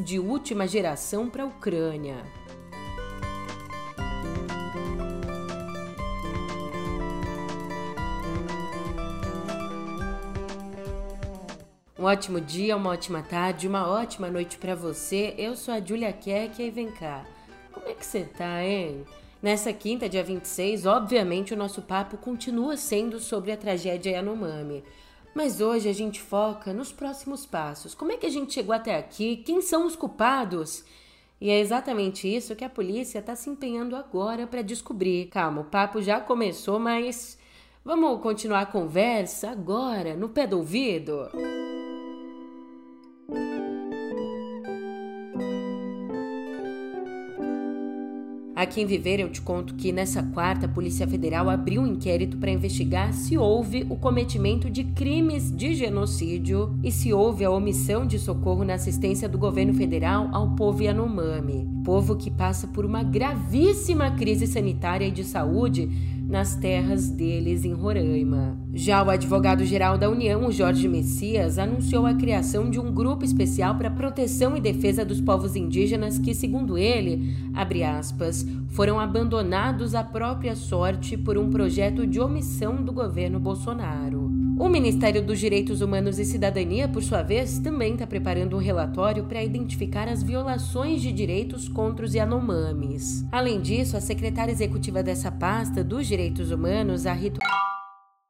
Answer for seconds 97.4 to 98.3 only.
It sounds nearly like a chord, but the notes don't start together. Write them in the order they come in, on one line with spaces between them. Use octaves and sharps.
G5 F6 B5 D6